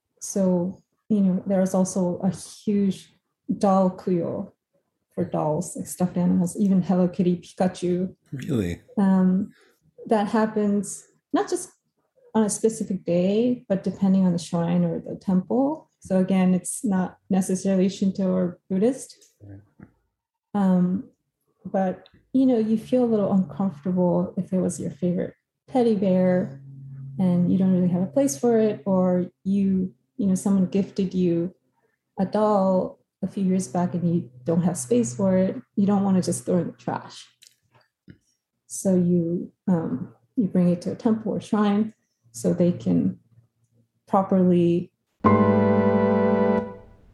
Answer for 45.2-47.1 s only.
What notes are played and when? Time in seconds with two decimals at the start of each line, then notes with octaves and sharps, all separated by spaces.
45.24 G#2 G3 A3 B4 C6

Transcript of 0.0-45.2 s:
so, you know, there's also a huge doll kuyo for dolls, like stuffed animals, even Hello Kitty, Pikachu. Really? Um, that happens not just on a specific day, but depending on the shrine or the temple. So again, it's not necessarily Shinto or Buddhist. Um, but you know, you feel a little uncomfortable if it was your favorite teddy bear and you don't really have a place for it, or you, you know, someone gifted you a doll a few years back and you don't have space for it. You don't want to just throw in the trash. So you um, you bring it to a temple or shrine so they can properly